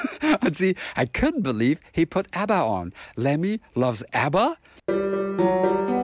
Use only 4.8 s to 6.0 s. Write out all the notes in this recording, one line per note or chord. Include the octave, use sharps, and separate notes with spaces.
G3
G3
F#3
G3
B3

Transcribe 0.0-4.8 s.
Und sie, I couldn't believe he put ABBA on. Lemmy loves ABBA.